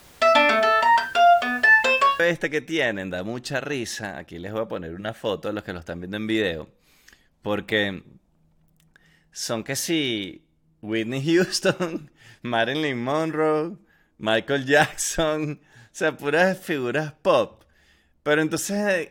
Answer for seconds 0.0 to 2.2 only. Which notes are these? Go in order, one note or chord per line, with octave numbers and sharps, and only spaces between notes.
E5
D4
A3
A4
A#5
G6
F5
B3
A5
C5
C#5